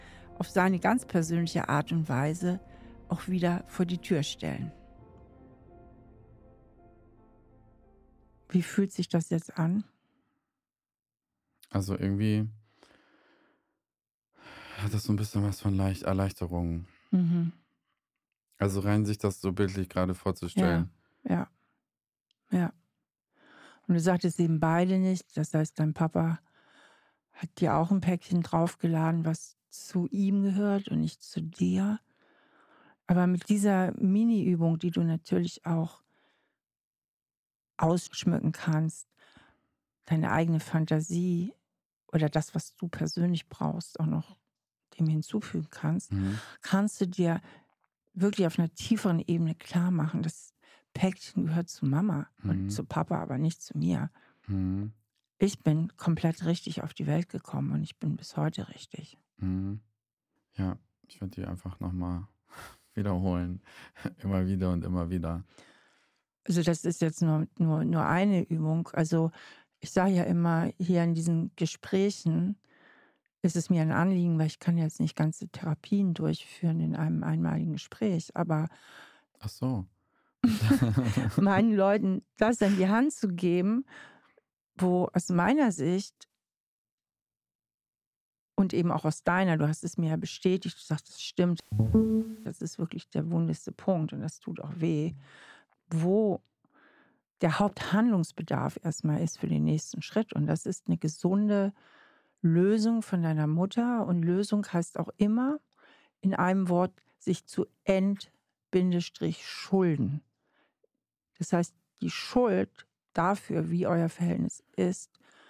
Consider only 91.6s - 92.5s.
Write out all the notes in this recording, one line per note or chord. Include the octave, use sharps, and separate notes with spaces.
G#2
A2
E2
A3